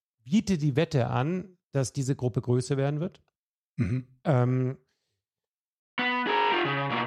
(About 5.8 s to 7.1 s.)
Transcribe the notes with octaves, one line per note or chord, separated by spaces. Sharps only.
B3
G#4 A#4
F4 G4
C#3
B2 A#3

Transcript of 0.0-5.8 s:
biete die Wette an, dass diese Gruppe größer werden wird. Mhm. Ähm,